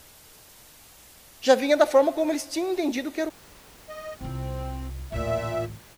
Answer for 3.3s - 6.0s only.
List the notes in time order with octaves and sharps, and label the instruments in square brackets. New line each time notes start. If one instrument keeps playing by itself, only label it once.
[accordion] D#5
[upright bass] C2 F4 [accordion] C4
[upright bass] A1 D2 [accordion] A#2 E5